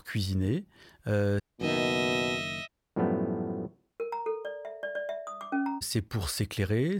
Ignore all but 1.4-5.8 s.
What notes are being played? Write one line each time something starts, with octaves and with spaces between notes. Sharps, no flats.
F#1 B2 D#3 D#5 E5
F#2 A2 F3 G3 A3 B3
A#4
A#5
A4
D5
E5
D5
D5
E5
D#6
D6
C#4
A#5